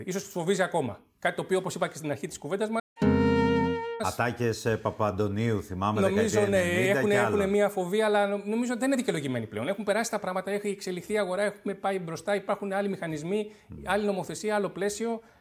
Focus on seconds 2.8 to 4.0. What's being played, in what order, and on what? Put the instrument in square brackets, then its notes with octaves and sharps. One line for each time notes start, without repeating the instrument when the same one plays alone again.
[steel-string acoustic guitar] F2 [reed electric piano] C#3 G#3 B3 [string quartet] A#4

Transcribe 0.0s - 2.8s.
Ίσως τους φοβίζει ακόμα. Κάτι το οποίο, όπως είπα και στην αρχή της κουβέντας μα.